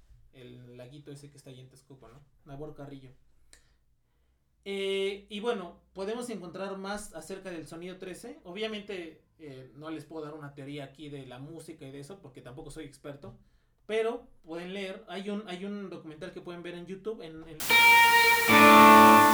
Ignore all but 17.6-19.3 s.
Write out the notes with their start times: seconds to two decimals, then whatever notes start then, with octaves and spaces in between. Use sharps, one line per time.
17.70 A#4
18.49 A2 D4 A5